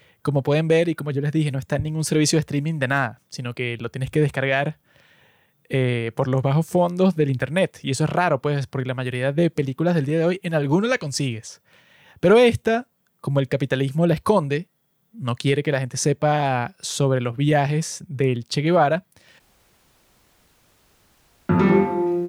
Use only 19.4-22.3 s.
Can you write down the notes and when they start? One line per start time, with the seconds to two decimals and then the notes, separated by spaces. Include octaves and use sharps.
21.49 F2
21.59 G3
21.69 F3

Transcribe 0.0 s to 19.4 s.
como pueden ver y como yo les dije, no está en ningún servicio de streaming de nada, sino que lo tienes que descargar eh, por los bajos fondos del internet. Y eso es raro, pues, porque la mayoría de películas del día de hoy en alguno la consigues. Pero esta, como el capitalismo la esconde, no quiere que la gente sepa sobre los viajes del Che Guevara,